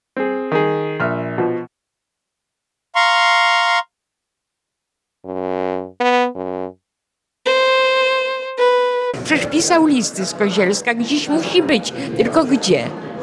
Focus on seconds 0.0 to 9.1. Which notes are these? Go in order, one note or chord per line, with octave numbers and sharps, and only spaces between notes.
C4 G#4
D#3 G#4
A#1 E5 F6
B2 F3
F5 A#5 C6 C#6
F#2
B3
F#2
C5
B4